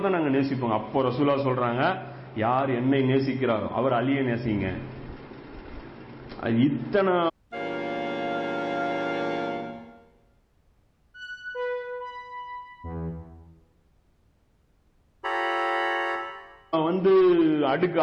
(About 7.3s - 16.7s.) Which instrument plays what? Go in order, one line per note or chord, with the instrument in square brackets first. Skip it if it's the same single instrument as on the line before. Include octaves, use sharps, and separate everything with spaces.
[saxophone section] E2 G2 A#2 A#3 C#5 F5
[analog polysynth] F#6
B4
B5
E2
[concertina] F4 G4 A4 C#5 A#5 B5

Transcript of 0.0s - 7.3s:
தான் நாங்க நேசிப்போம். அப்போ ரசூல்லா சொல்றாங்க யார் என்னை நேசிக்கிறாரோ அவர் அலியை நேசிங்க. இத்தனை